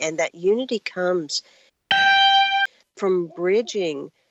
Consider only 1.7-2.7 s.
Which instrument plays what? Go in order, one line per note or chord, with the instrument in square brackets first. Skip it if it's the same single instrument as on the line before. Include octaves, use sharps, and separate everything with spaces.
[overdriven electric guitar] G5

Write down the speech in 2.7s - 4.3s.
from bridging